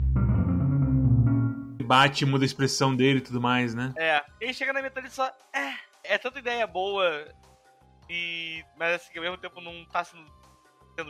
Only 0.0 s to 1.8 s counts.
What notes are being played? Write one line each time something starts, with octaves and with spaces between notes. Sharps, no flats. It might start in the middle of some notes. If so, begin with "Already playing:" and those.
Already playing: C2
A#2 G3
G#3
F2 A#3
C4
C#3 C4
C#4
C2 C4
A#2
C#4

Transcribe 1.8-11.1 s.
bate, muda a expressão dele e tudo mais, né? É. Ele chega na metade e só. É. É tanta ideia boa e. Mas assim, que ao mesmo tempo não tá sendo, sendo